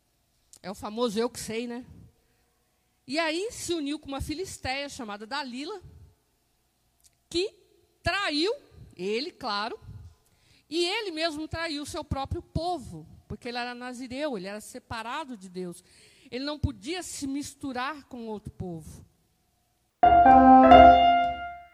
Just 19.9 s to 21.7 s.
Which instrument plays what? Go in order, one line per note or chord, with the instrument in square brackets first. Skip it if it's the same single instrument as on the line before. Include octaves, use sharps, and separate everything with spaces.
[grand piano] F5
[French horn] C4 [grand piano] G5
[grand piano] E5
F5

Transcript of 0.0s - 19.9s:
É o famoso eu que sei, né? E aí se uniu com uma filisteia chamada Dalila, que traiu ele, claro, e ele mesmo traiu o seu próprio povo, porque ele era nazireu, ele era separado de Deus. Ele não podia se misturar com outro povo.